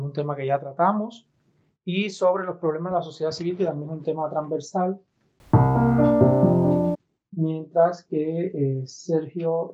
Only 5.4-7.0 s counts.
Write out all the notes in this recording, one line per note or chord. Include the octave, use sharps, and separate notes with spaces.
C2
A#3
D4
C3
F2
D4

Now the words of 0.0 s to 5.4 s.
es un tema que ya tratamos, y sobre los problemas de la sociedad civil, que también es un tema transversal